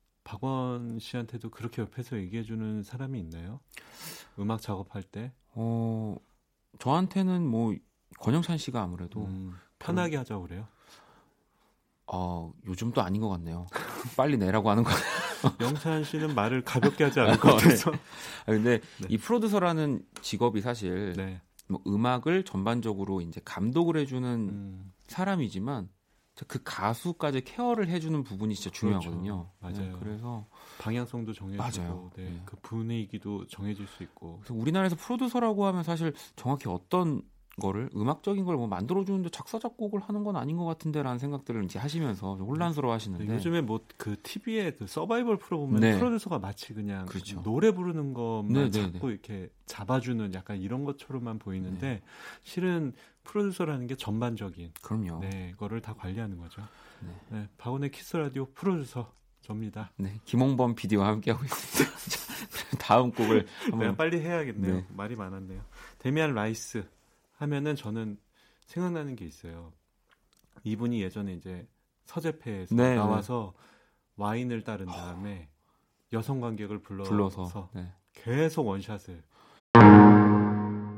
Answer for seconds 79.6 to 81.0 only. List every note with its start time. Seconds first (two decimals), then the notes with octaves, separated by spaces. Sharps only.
79.75 A#2
79.81 G#2